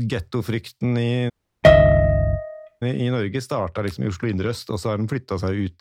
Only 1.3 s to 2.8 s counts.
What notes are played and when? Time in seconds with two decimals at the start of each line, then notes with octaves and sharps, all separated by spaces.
1.65 G1 C#2 D#3 D#5 E5